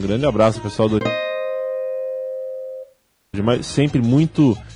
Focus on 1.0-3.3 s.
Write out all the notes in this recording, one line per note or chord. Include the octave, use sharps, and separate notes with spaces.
C5 D#5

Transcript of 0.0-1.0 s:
um grande abraço pessoal do